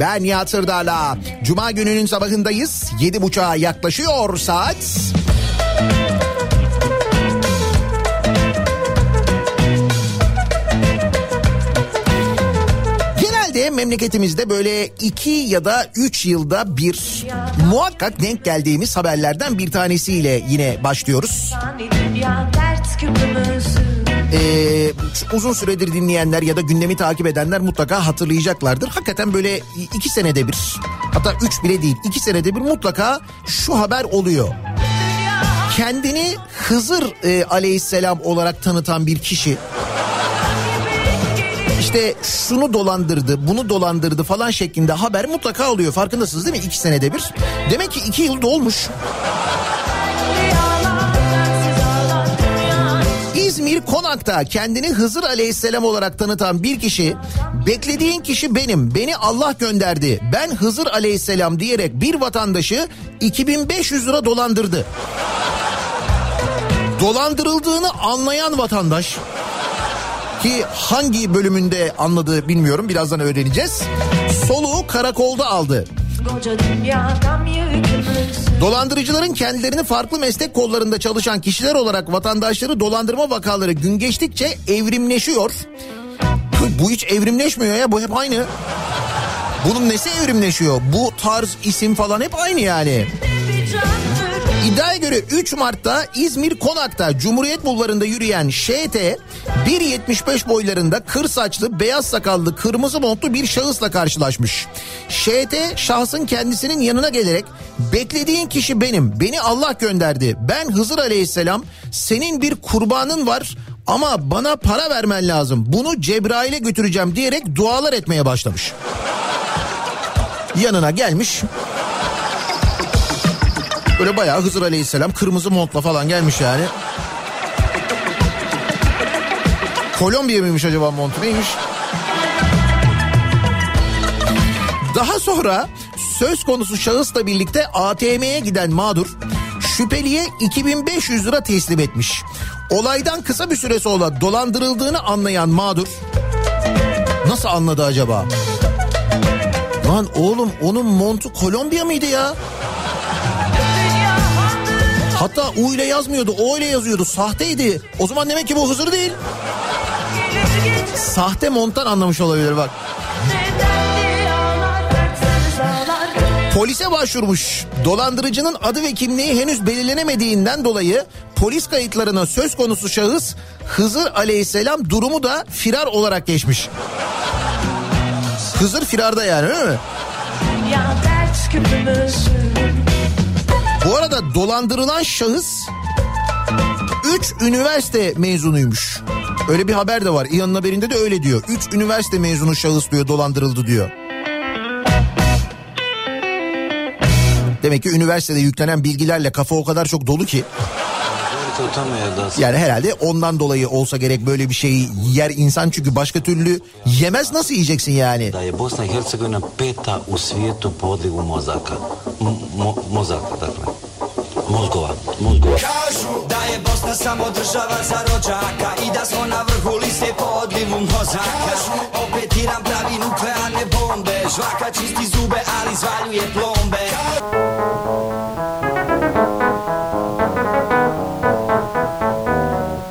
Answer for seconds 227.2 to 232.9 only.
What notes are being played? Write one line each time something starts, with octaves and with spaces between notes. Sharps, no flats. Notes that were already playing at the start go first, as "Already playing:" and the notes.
Already playing: G#3
A2 A4
G#3
A2
A3
E3
C#3 G#4
F#4
C#2 E4
D#4
G#2 A3
G#3 B3
E3
G#2
F#2 A3
B3
G#3
C#4
D#3 B3
F#2
A2 B3
G#3 A3
E3 B3
A2 A3
D#2 B3
F#3